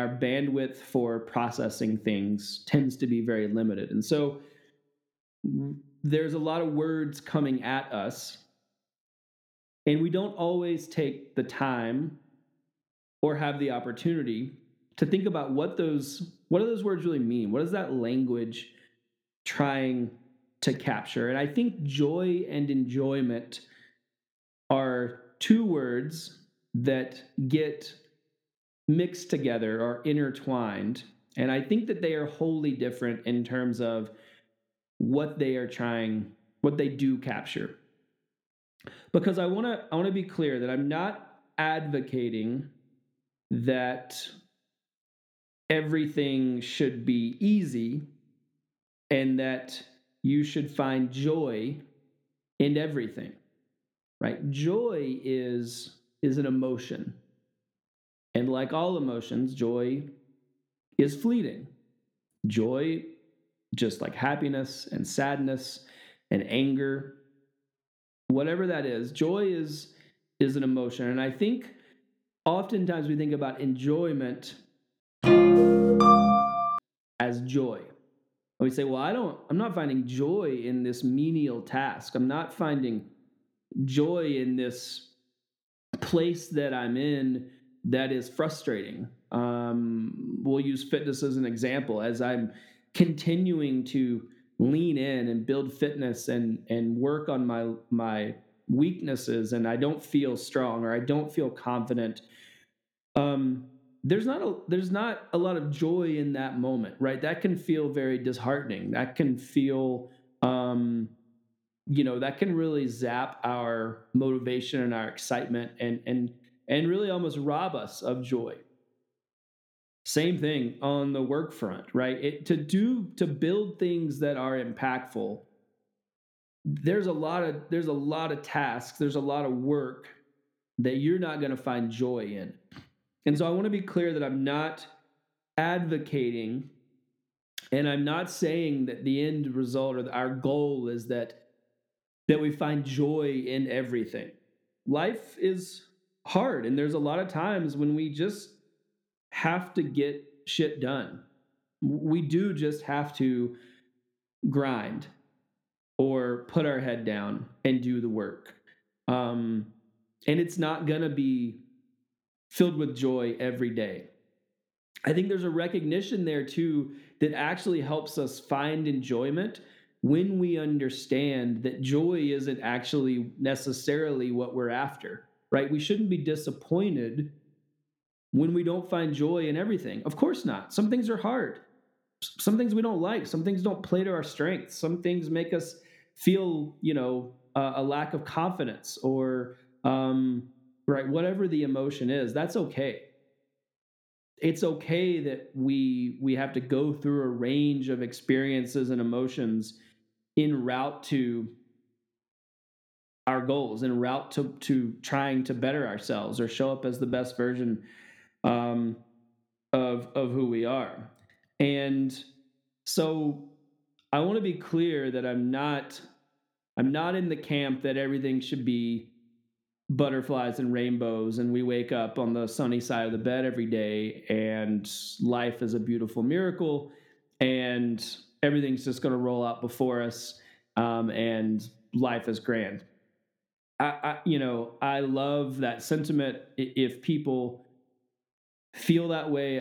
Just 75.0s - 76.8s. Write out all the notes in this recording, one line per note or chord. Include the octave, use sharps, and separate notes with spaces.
C#2 F3 F4
A#4
F5 D6